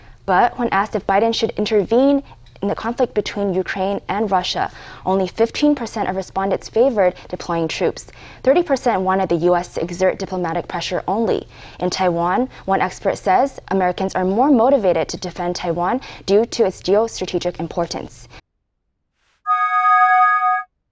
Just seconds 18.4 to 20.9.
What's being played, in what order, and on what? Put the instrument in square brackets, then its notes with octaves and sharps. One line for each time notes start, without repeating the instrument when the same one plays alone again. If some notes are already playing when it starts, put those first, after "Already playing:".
[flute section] F#5 D#6 G#6